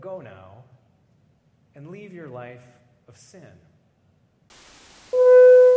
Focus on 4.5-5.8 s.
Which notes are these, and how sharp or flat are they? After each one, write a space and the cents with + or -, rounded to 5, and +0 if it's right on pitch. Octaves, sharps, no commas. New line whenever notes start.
B4 +30